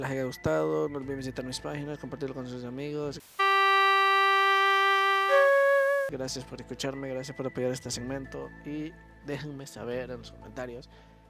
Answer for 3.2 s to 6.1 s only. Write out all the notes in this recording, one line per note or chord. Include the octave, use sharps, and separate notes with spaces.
G4
C#5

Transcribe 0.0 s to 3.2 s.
les haya gustado. No olviden visitar mis páginas, compartirlo con sus amigos.